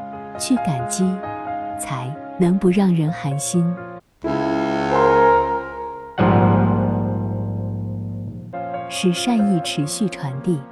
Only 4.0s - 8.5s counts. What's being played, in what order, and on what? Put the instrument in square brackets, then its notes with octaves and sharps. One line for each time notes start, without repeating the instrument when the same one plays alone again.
[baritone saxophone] C#2 [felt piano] E4
[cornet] A#4 [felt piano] C5 G#5 C6
[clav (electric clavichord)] A#1 G#2 F3 G3 F#5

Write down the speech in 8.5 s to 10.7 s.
使善意持续传递。